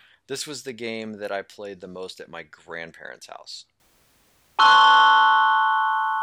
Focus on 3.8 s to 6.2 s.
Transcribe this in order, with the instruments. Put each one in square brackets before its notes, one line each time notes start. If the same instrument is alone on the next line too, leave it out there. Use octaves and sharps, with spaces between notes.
[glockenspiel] A5 C6 C#6 E6 F#6 G7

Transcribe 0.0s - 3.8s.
this was the game that I played the most at my grandparents' house.